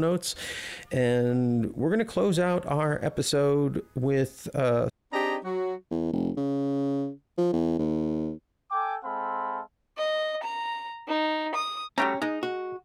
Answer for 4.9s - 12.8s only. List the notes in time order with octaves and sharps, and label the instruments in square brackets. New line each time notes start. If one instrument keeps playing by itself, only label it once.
[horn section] C4 D4 D#4 G4 G#4 A#5
F#3 F#4
[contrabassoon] E2
F1
C#3
F3
E2
D#2
[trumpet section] A4 G5 G#5 D6
G#3 C4 A4 F5 B5
[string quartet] D#5
A#5
D#4
D#6
[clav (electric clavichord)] G3 A3 F#4 [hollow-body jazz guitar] C#4 [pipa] G4 G5 A#5
[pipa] G#3 [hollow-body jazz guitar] D#4 [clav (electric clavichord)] A#5
[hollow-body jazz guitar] F#4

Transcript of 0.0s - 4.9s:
notes. And we're going to close out our episode with a